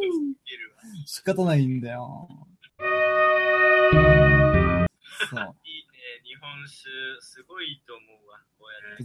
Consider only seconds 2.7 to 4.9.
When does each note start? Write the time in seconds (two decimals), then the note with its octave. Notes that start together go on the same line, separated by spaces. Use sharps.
2.83 F#4 D#5
3.92 C#2 D#3
4.54 F2 G4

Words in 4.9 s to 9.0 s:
そう。いいね、日本酒、すごいと思うわ。こうやって。